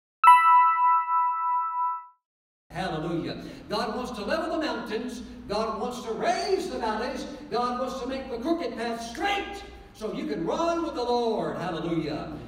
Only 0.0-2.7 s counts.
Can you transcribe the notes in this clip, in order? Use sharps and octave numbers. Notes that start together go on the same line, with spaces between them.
B5 E6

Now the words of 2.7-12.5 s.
Hallelujah. God wants to level the mountains. God wants to raise the valleys. God wants to make the crooked path straight so you can run with the Lord. Hallelujah.